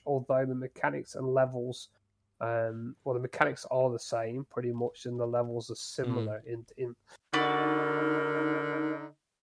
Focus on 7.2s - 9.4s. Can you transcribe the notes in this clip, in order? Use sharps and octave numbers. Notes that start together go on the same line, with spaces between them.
D3 D#4 F#4 A#4 B4 D5